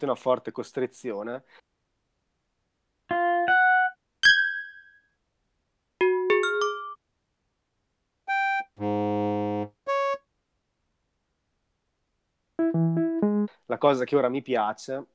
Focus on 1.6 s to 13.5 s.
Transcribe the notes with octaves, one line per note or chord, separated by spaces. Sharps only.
F4
F#5
G6 G#6
F#4
G#4
F6
D6
G5
G#2
C#5
E4
E3
E4
G#3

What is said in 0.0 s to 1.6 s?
una forte costrizione.